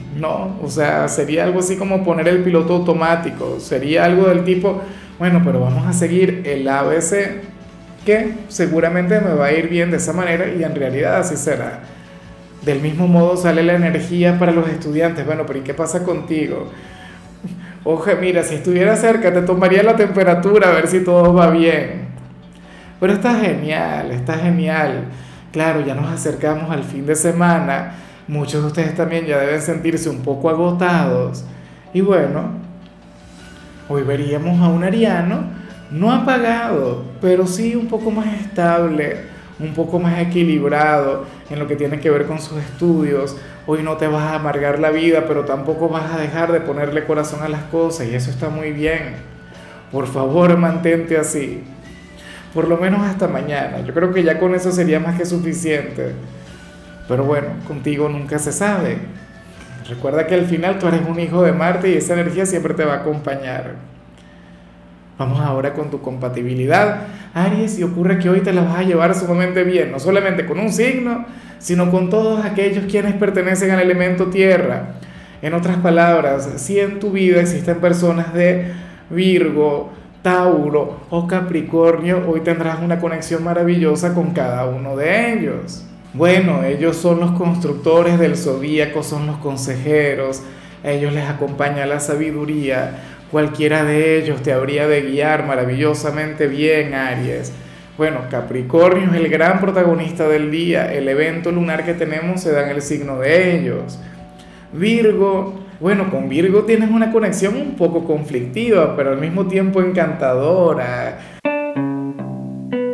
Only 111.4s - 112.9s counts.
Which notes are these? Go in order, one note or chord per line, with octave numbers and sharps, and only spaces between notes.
D4
C#3
C2
B3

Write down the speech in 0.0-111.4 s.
¿no? O sea, sería algo así como poner el piloto automático, sería algo del tipo, bueno, pero vamos a seguir el ABC, que seguramente me va a ir bien de esa manera y en realidad así será. Del mismo modo sale la energía para los estudiantes. Bueno, pero ¿y qué pasa contigo? Oje, mira, si estuviera cerca te tomaría la temperatura a ver si todo va bien. Pero está genial, está genial. Claro, ya nos acercamos al fin de semana. Muchos de ustedes también ya deben sentirse un poco agotados. Y bueno, hoy veríamos a un ariano no apagado, pero sí un poco más estable, un poco más equilibrado en lo que tiene que ver con sus estudios. Hoy no te vas a amargar la vida, pero tampoco vas a dejar de ponerle corazón a las cosas y eso está muy bien. Por favor, mantente así. Por lo menos hasta mañana. Yo creo que ya con eso sería más que suficiente. Pero bueno, contigo nunca se sabe. Recuerda que al final tú eres un hijo de Marte y esa energía siempre te va a acompañar. Vamos ahora con tu compatibilidad, Aries, y ocurre que hoy te la vas a llevar sumamente bien, no solamente con un signo, sino con todos aquellos quienes pertenecen al elemento tierra. En otras palabras, si en tu vida existen personas de Virgo, Tauro o Capricornio, hoy tendrás una conexión maravillosa con cada uno de ellos. Bueno, ellos son los constructores del zodíaco, son los consejeros, a ellos les acompaña la sabiduría, Cualquiera de ellos te habría de guiar maravillosamente bien, Aries. Bueno, Capricornio es el gran protagonista del día. El evento lunar que tenemos se da en el signo de ellos. Virgo, bueno, con Virgo tienes una conexión un poco conflictiva, pero al mismo tiempo encantadora,